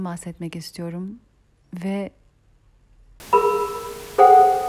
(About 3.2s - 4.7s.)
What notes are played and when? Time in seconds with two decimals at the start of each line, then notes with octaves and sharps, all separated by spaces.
3.33 G#4 A#4 B5
4.18 G#4 A4 C5 F#5 G5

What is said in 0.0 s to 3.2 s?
bahsetmek istiyorum. Ve